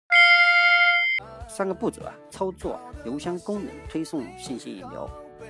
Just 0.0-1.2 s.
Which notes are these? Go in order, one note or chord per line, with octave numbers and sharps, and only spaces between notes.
F5 C7 C#7 G7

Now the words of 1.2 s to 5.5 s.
三个步骤啊，操作邮箱功能，推送信息引流。